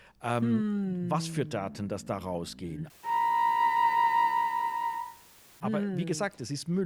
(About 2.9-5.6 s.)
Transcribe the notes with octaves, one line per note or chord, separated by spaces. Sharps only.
A#5 B5